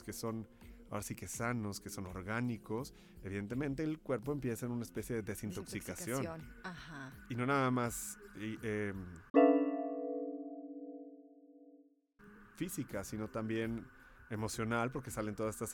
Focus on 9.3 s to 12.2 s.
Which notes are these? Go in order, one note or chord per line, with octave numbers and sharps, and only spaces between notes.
C#4 D4 A4 B4 E5 F5